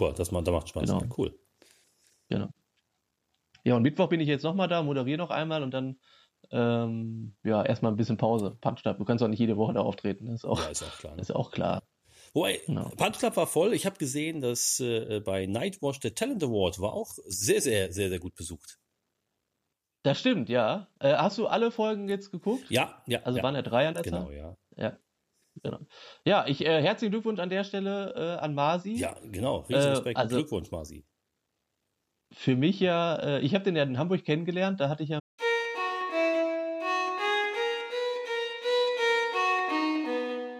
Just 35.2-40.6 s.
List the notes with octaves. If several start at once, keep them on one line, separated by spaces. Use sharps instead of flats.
A#4
F#4
E4
F#4
G#4
A#4
B4
A#4
B4
A#4
F#4
D#4
B3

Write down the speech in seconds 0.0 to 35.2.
Super, das, man, da macht Spaß. Genau. Ja, cool. Genau. Ja, und Mittwoch bin ich jetzt nochmal da, moderiere noch einmal und dann ähm, ja, erstmal ein bisschen Pause. Punch-Up. Du kannst auch nicht jede Woche da auftreten, das ist auch, Ja, ist auch klar. Ne? ist auch klar. Wobei, Genau. Punch Club war voll. Ich habe gesehen, dass äh, bei Nightwatch der Talent Award war auch sehr, sehr, sehr, sehr gut besucht. Das stimmt, ja. Äh, hast du alle Folgen jetzt geguckt? Ja, ja. Also ja. waren ja drei an der Genau, Zahl? ja. Ja. Genau. Ja, ich äh, herzlichen Glückwunsch an der Stelle äh, an Masi. Ja, genau. Riesen Äh, Respekt. also- Glückwunsch, Masi. Für mich ja, äh, ich habe den ja in Hamburg kennengelernt, da hatte ich ja